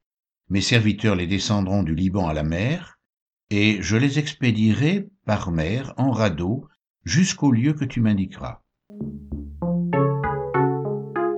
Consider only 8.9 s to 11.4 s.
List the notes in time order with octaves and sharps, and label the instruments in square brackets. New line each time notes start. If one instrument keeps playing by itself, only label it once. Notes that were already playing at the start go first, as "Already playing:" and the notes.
Already playing: [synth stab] G#3
D2
D2
F3
C#3 A4 C#5
D2 G#4 B4
C#3 F#4 A4
G#3
F4 G#4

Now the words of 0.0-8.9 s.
Mes serviteurs les descendront du Liban à la mer, et je les expédierai par mer en radeau jusqu'au lieu que tu m'indiqueras.